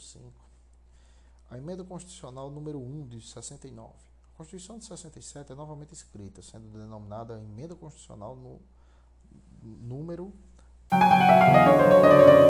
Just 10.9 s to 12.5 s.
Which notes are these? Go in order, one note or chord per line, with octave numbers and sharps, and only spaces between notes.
F#3 G5
G#5
F#3 G5
F#5
F#3 E5
F5
E2
D#5
D3 C#5
C5
F#3
C#5
D3 D#5
D5
F#2 C#5
D5